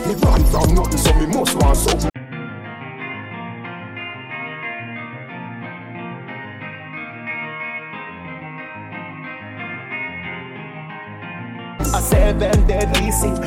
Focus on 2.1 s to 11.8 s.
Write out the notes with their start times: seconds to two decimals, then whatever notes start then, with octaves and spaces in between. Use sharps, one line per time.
2.16 C3
2.32 D#3 A#3 F4
2.48 G#2
2.64 D#3 A#3
2.81 C3
2.98 D#3 G#3 F4
3.14 G#2
3.31 F3 A#3
3.47 A#2
3.64 F3 C4 F4
3.80 G#2
3.97 G#3 F4
4.13 C3
4.29 D#3 A#3 D#4
4.46 D#3
4.63 A#3 F4
4.79 A#2
4.96 A#3 D#4
5.13 C3
5.29 F3 A#3 F4
5.45 A#2
5.61 F3 C4 D#4
5.79 A#2
5.95 F3 A#3
6.11 C3
6.28 G#3 C4 D#4
6.44 G#2
6.61 D#3 C4 D#4
6.78 D#3
6.93 A#3 D#4
7.10 A#2
7.27 A#3 D#4
7.42 D#3
7.60 A#3 D#4
7.76 D#3
7.93 G#3 C4 D#4
8.09 F2
8.25 D#3 C4
8.41 D#3
8.58 C4 D#4
8.75 G#2
8.92 F3 C4 D#4
9.08 D#3
9.24 C4 D#4
9.41 G#2
9.57 F3 A#3 F4
9.74 C3
9.91 G#3 D#4
10.07 F2
10.23 C3 F3 G#3
10.40 C3
10.56 D#3 G#3
10.73 D#3
10.89 G#3 D#4
11.06 G#2
11.22 F3 C4 F4
11.38 A#2
11.55 F3 A#3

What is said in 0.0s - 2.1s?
Me born from nothing, so me must want something.